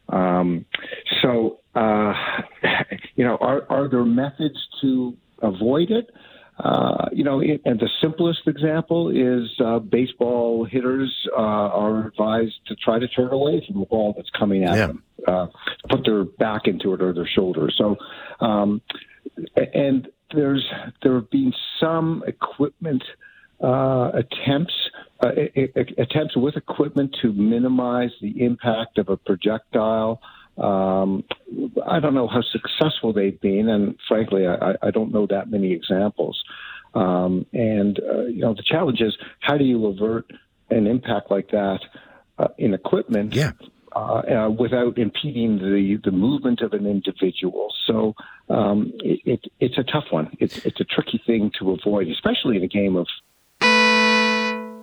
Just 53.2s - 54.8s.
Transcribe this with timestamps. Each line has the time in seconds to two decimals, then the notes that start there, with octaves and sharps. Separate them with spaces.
53.61 A3 B4